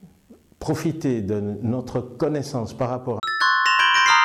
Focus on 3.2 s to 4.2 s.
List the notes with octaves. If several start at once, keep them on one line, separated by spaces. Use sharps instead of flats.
E6 A6
C6 C#6 F#6 G#6 A6
C6 A#6 E7 F7
B5 G6 G#6 D7 F#7 G7
C6 G6 A#6 D7
A#5 D#6 F6 A#6 C7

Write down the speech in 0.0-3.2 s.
profiter de notre connaissance par rapport